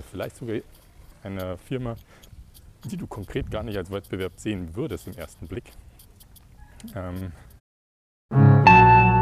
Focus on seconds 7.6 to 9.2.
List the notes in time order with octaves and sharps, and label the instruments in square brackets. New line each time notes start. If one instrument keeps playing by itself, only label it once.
[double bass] G#2 C#3
[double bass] A#1 F#3 [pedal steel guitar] A5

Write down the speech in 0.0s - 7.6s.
vielleicht sogar einer Firma, die du konkret gar nicht als Wettbewerb sehen würdest im ersten Blick, ähm,